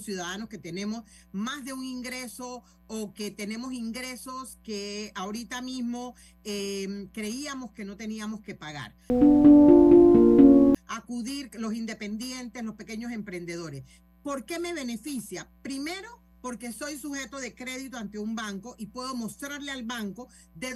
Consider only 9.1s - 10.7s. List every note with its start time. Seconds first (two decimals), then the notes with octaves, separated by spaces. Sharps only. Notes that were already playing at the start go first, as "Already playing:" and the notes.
Already playing: B3
9.21 D4
9.45 D4
9.68 F4
9.91 F4
10.15 A#3
10.39 C#4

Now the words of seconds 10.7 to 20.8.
Acudir los independientes, los pequeños emprendedores. ¿Por qué me beneficia? Primero, porque soy sujeto de crédito ante un banco y puedo mostrarle al banco de